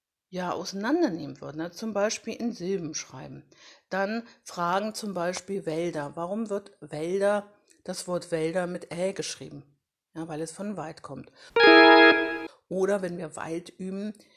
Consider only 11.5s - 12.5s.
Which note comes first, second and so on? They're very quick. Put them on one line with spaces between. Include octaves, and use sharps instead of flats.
A#4 G#5 G#4 E4